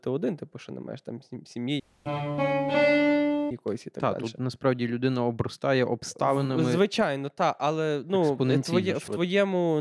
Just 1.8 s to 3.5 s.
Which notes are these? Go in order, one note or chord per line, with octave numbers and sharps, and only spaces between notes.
D3
C#4
D4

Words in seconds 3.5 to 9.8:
якоїсь і так та, далі. Тут насправді людина обростає обставинами. Звичайно, так, але ну, твоє, в твоєму,